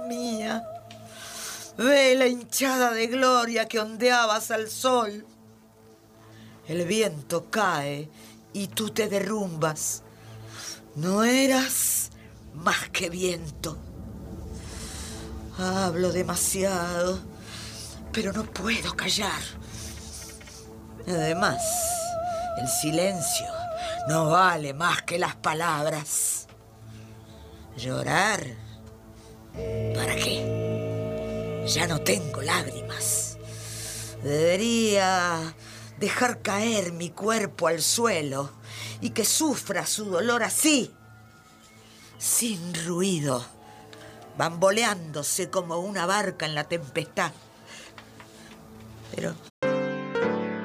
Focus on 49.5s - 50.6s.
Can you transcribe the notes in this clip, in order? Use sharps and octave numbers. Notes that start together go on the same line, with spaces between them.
D3 G3 C4 C5
A#4
A2 F#3 A3 D4 B4